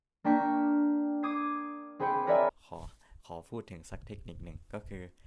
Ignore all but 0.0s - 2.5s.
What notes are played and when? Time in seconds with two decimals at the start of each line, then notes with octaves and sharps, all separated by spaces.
0.24 A#3 D4 G5 C#6 B6
1.23 D6 D#6 G#6 C7
2.00 C4 G#4 B4 G5 C#7
2.27 A#4 B4 C#5 D5 E5 G#5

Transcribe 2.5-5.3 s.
ขอขอพูดถึงสักเทคนิคหนึ่งก็คือ